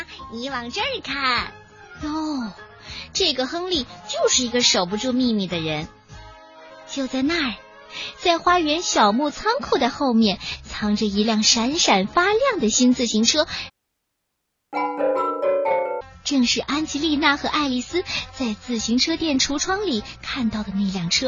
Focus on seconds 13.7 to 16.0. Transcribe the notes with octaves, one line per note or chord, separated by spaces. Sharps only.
D4 B4 F#5 G#5 B5
C#4 D4 A4 B4 C5 D#5
F#4 A#4 B5 E6
F#4 A4 C#5 D5
G#4 C5 F5 G5 A5
B4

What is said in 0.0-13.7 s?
你往这儿看，哟，这个亨利就是一个守不住秘密的人。就在那儿，在花园小木仓库的后面，藏着一辆闪闪发亮的新自行车，